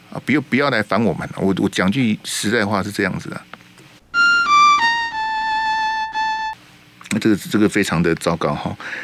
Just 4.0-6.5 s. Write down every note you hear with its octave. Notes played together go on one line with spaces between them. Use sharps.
F6
D6
A#5
A5
A5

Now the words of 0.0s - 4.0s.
啊！不要不要来烦我们！我我讲句实在话是这样子的，